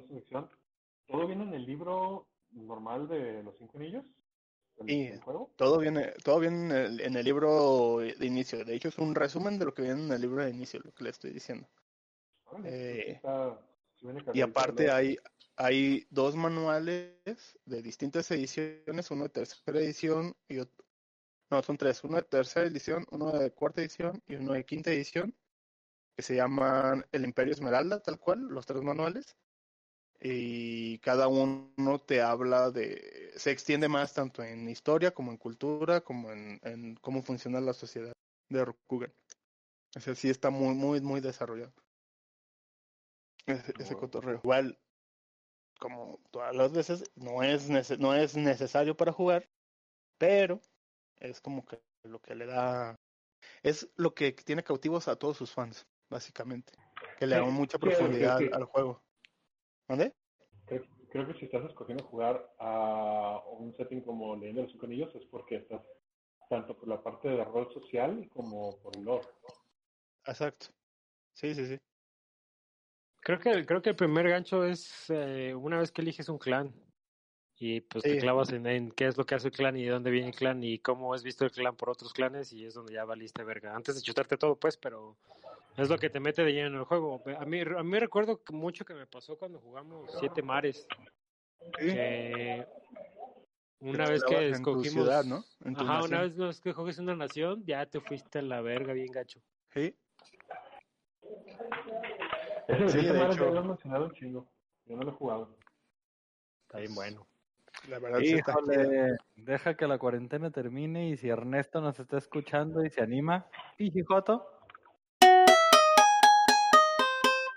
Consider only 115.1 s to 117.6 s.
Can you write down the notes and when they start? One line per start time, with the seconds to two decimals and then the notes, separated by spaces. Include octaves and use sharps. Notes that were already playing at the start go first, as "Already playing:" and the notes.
115.22 F#4
115.47 E5
115.73 D#5
115.97 G#5
116.23 G#5
116.48 G#5
116.73 D#5
116.99 C5
117.24 C5